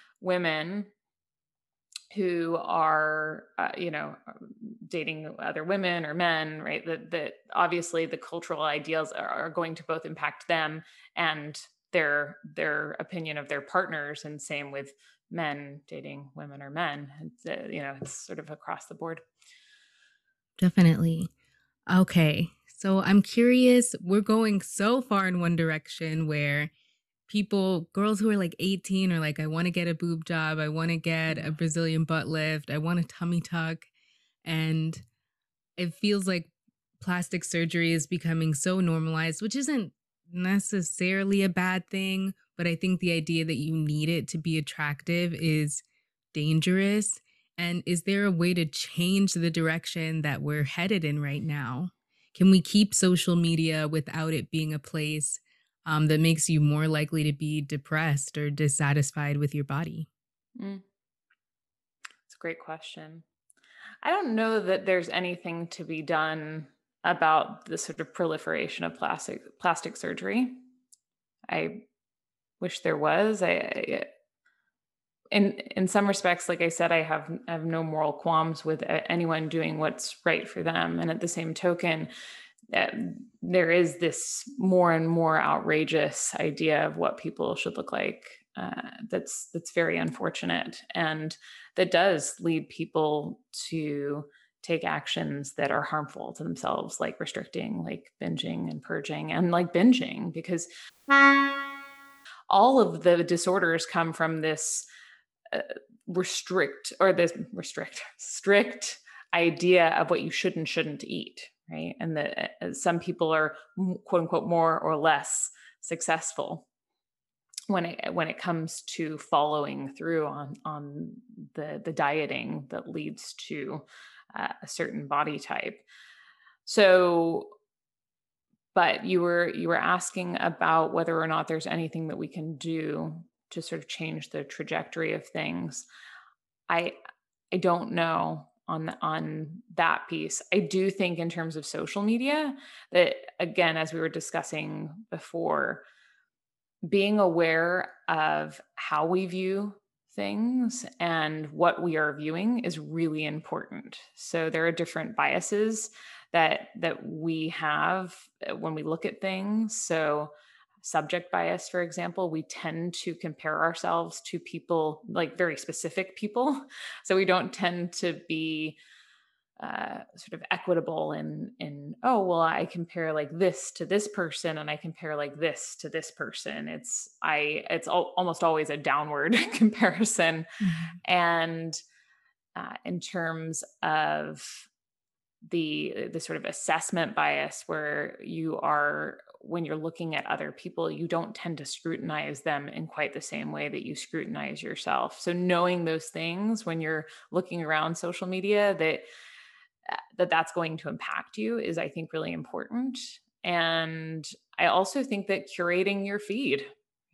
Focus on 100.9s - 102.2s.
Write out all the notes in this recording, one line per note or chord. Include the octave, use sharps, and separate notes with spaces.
C#4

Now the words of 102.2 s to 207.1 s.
all of the disorders come from this uh, restrict or this restrict strict idea of what you should and shouldn't eat right? And that uh, some people are quote unquote more or less successful when it when it comes to following through on on the the dieting that leads to uh, a certain body type so but you were you were asking about whether or not there's anything that we can do to sort of change the trajectory of things. I I don't know on the, on that piece. I do think in terms of social media that again as we were discussing before being aware of how we view things and what we are viewing is really important. So there are different biases that that we have uh, when we look at things. So subject bias, for example, we tend to compare ourselves to people, like very specific people. So we don't tend to be uh, sort of equitable in in oh well I compare like this to this person and I compare like this to this person. It's I it's al- almost always a downward comparison, mm-hmm. and uh, in terms of the the sort of assessment bias where you are when you're looking at other people you don't tend to scrutinize them in quite the same way that you scrutinize yourself so knowing those things when you're looking around social media that that that's going to impact you is i think really important and i also think that curating your feed